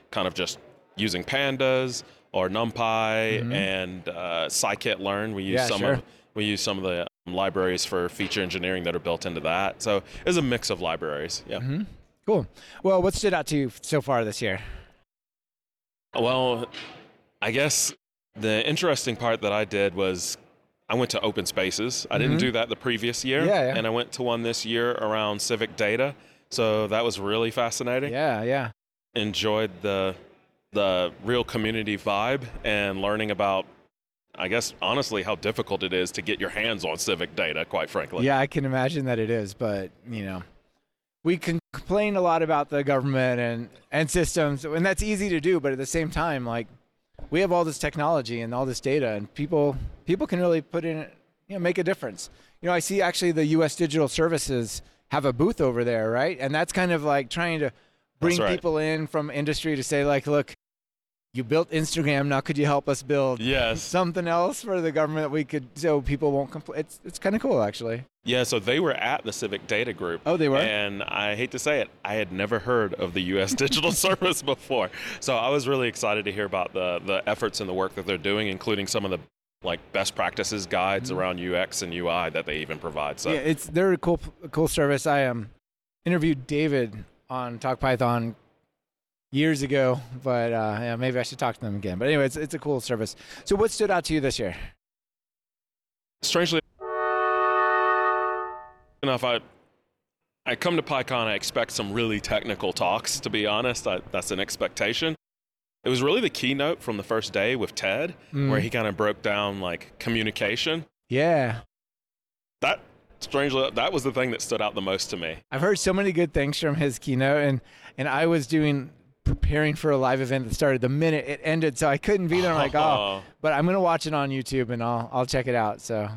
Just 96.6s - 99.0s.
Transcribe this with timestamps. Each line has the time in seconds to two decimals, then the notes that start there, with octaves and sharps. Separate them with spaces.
96.82 F#4 A4 D#5